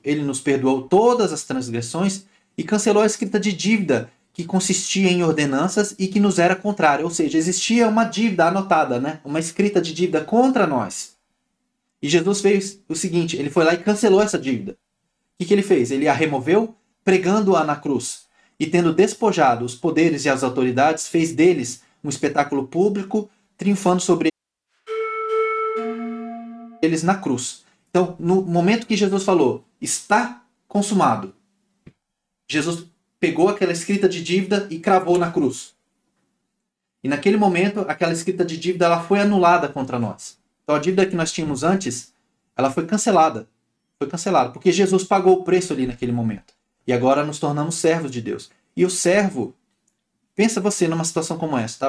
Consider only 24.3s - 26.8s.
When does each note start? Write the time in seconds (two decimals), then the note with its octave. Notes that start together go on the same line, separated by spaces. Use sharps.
24.87 A4
25.28 A4
25.76 A#3